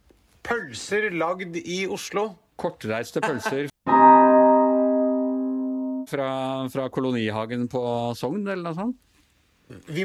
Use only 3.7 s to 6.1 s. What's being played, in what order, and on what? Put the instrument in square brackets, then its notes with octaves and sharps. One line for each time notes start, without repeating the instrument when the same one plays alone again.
[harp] C4 G4 D#5 G#5 A#5 B5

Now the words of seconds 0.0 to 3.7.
Pølser lagd i Oslo. Kortreiste pølser